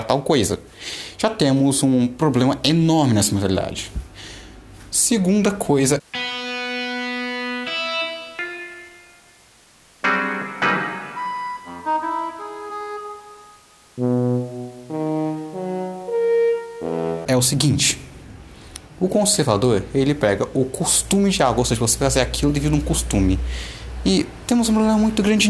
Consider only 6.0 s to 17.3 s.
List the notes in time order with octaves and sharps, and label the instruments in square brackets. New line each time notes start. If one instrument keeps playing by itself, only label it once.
[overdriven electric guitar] B3
E4
[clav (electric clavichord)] F4
F#3 G3 C4 D4 F#4 G#4
C#3 F#3 G3 A#3 D#4 B4
[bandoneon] B5
F2
D#4
E4
G#4
G#4
[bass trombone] B2
[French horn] D#3
F#3
A#4
E2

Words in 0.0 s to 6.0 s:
tal coisa. Já temos um problema enorme nessa modalidade. Segunda coisa